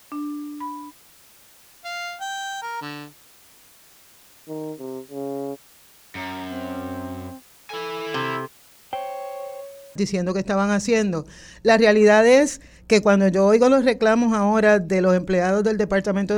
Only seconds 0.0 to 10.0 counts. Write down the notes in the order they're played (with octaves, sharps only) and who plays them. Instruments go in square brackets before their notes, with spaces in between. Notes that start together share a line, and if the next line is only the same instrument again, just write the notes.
[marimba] D4
B5
[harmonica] F5
G5
A#4
D3
[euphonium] D#3
C3
C#3
[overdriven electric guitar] F#2 [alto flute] A#5
[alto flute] C4
[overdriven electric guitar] E4 G#5 [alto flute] A4
[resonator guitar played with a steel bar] C3
[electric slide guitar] C5 G5 [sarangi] C#5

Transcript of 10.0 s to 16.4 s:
diciendo que estaban haciendo. La realidad es que cuando yo oigo los reclamos ahora de los empleados del Departamento